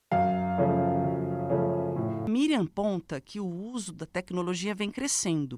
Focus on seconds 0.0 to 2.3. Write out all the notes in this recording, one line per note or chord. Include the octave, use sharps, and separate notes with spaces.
F#2 F5
C#3 F3 A3 C#4
F#2
C#3 F3 A3 C#4
A2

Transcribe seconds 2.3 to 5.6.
Miriam aponta que o uso da tecnologia vem crescendo,